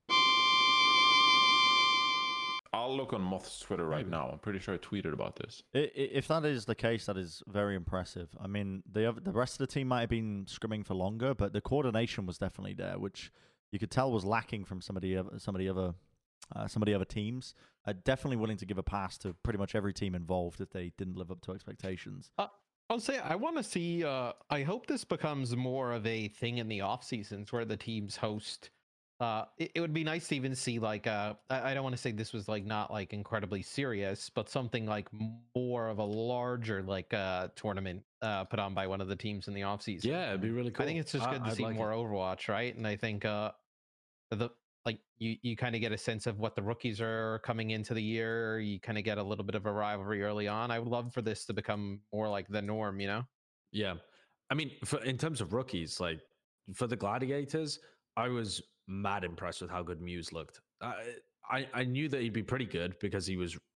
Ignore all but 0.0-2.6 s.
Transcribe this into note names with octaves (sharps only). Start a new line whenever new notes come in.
C6 D6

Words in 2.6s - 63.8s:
I'll look on Moth's Twitter right now. I'm pretty sure I tweeted about this. I- i- If that is the case, that is very impressive. I mean, the other, the rest of the team might have been scrimming for longer, but the coordination was definitely there, which you could tell was lacking from some of the other, some other, uh, some of the other teams. Uh, definitely willing to give a pass to pretty much every team involved if they didn't live up to expectations. I'll say I want to see. Uh, I hope this becomes more of a thing in the off seasons where the teams host uh, it, it would be nice to even see like uh, I, I don't want to say this was like not like incredibly serious, but something like more of a larger like uh tournament uh put on by one of the teams in the off season. Yeah, it'd be really cool. I think it's just good to I'd see like more it. Overwatch, right? And I think uh the like you you kind of get a sense of what the rookies are coming into the year. You kind of get a little bit of a rivalry early on. I would love for this to become more like the norm, you know? Yeah, I mean, for, in terms of rookies, like for the Gladiators, I was mad impressed with how good Muse looked. I I, I knew that he'd be pretty good because he was